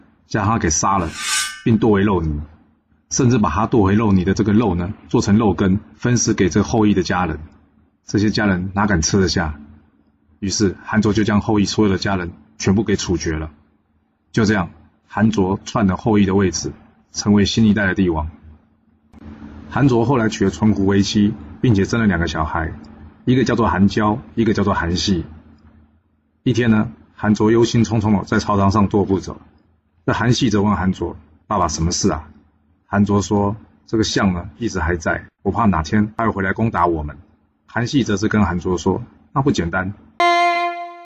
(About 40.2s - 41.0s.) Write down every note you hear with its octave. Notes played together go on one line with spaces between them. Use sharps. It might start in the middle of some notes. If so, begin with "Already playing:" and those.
Already playing: F4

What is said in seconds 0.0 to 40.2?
将他给杀了，并剁为肉泥，甚至把他剁回肉泥的这个肉呢，做成肉羹分食给这后羿的家人。这些家人哪敢吃得下？于是韩卓就将后羿所有的家人全部给处决了。就这样，韩卓篡了后羿的位置，成为新一代的帝王。韩卓后来娶了纯狐为妻，并且生了两个小孩，一个叫做韩娇，一个叫做韩系。一天呢，韩卓忧心忡忡的在朝堂上踱步走。这韩系则问韩卓：“爸爸，什么事啊？”韩卓说：“这个象呢，一直还在，我怕哪天他会回来攻打我们。”韩系则是跟韩卓说：“那不简单，